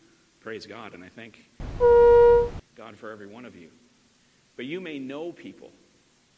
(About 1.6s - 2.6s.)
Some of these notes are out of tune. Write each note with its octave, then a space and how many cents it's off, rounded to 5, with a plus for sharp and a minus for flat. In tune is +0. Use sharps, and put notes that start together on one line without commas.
A#4 +35